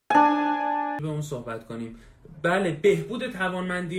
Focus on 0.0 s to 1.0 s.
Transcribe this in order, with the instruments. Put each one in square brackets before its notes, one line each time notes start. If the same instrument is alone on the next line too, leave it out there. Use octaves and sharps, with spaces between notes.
[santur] D4 G#5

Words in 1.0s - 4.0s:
به اون صحبت کنیم. بله بهبود توانمندی